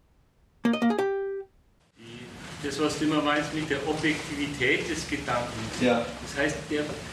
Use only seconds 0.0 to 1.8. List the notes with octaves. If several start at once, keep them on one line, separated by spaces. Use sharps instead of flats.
A#3
D#5
A#3
G#4
G4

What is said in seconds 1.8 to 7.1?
Das, was du immer meinst mit der Objektivität des Gedankens. Ja. Das heißt, der,